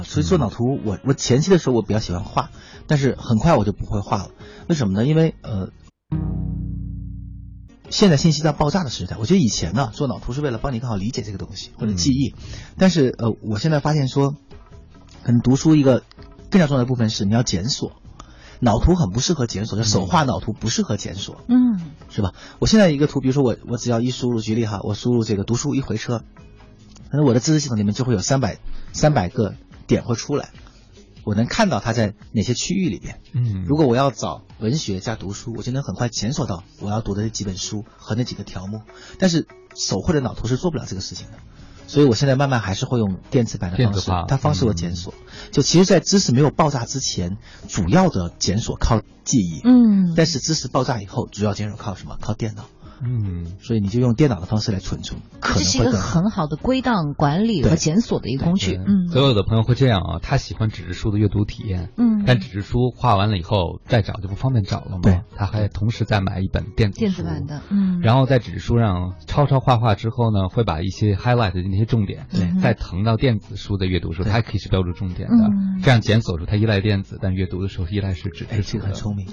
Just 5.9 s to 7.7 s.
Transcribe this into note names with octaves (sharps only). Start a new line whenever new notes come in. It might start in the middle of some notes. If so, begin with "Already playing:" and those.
A#1 F#2 D#3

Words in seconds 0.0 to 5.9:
所以做脑图，我我前期的时候我比较喜欢画，但是很快我就不会画了。为什么呢？因为呃。